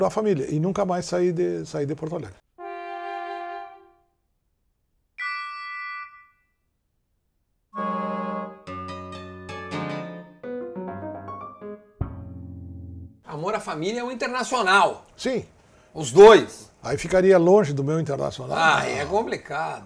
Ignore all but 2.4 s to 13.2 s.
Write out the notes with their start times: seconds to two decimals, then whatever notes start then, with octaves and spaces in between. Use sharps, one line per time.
2.60 F4 G4 G5
5.18 D6 F#6 B6 D7
7.75 D#2 F#3 G#3 G#4 C#6
8.67 F#2
8.88 D#5 B5
9.12 D#5 A5
9.49 A4 D5 G#5 A5
9.71 D3 F3 G#3 C4 D#4
9.89 D#5 A5 B5
10.43 B3
10.61 F4
10.76 F#3
10.88 G2
11.02 D#4
11.14 G2
11.28 C#6
11.41 D6
11.61 G#3
12.01 F2 A2 C3 C#4